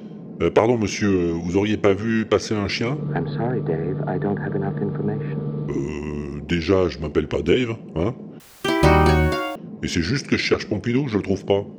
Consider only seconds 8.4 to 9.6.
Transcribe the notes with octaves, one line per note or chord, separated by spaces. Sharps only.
E4 G4
D#2 G3 D#4 F#4
F#4 C#5
F5